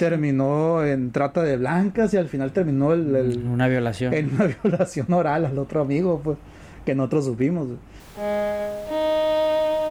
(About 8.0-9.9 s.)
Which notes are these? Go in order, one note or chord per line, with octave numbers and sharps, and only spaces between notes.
G#3
D#4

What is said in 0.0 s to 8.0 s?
terminó en trata de blancas y al final terminó el, el- Una violación. en una violación oral al otro amigo, pues, que nosotros supimos. güey.